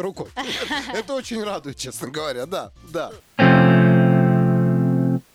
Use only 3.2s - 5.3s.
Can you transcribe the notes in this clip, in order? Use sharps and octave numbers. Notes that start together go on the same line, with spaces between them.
C3 F3 A3 C4 C#4